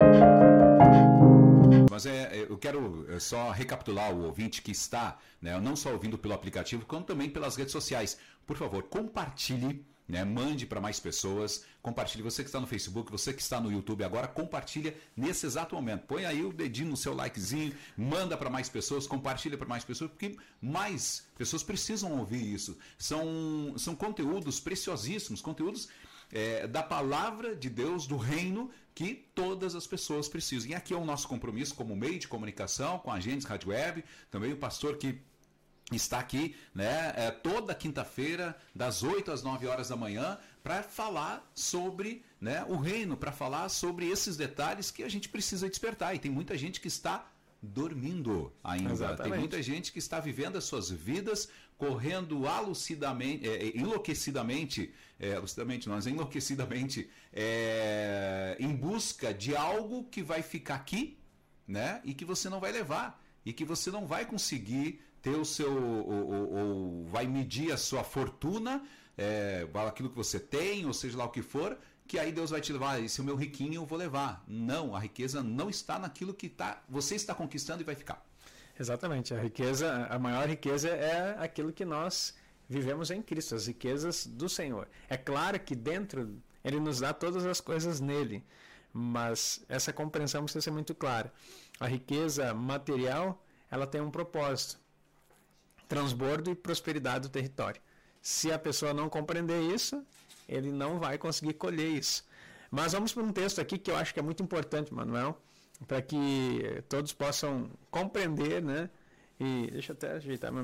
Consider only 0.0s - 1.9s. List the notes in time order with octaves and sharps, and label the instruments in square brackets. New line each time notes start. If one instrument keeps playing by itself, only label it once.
[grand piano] D3 G#3 C5 D#5
D5 F5
D3 G#3 C5 D#5
D5 F5
C3 D#3 G#3 F5 G#5
C3 D#3 G#3
C3 G3